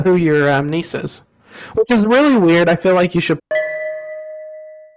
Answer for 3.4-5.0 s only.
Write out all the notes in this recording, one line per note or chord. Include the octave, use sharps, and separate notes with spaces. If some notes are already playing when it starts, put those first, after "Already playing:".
D#5 B6